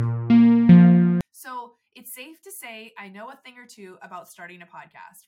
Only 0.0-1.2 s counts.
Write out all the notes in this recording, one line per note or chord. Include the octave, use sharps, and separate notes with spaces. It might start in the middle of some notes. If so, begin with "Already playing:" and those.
Already playing: A#2
A#3
F3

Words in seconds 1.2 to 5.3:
So it's safe to say I know a thing or two about starting a podcast,